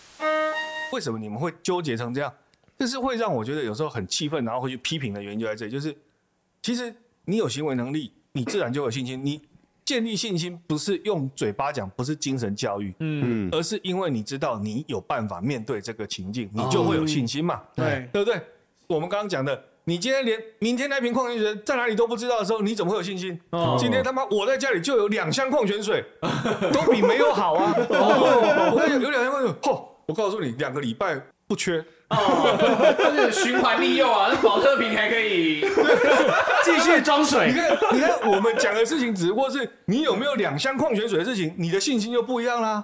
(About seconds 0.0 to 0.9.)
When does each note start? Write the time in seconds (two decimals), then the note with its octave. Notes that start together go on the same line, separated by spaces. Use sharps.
0.20 D#4
0.54 A#5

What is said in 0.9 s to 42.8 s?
为什么你们会纠结成这样？这是会让我觉得有时候很气愤，然后会去批评的原因就在这里，就是其实你有行为能力，你自然就有信心。你建立信心不是用嘴巴讲，不是精神教育，嗯，嗯，而是因为你知道你有办法面对这个情境，你就会有信心嘛。对对不对？我们刚刚讲的，你今天连明天那瓶矿泉水在哪里都不知道的时候，你怎么会有信心？哦今天他妈我在家里就有两箱矿泉水，都比没有好啊！哦我看有有两箱矿泉水，嚯！我告诉你，两个礼拜不缺。哦，就是循环利用啊，那保特瓶还可以，继续装水你，看，你看，我们讲的事情只不过是你有没有两箱矿泉水的事情，你的信心就不一样啦。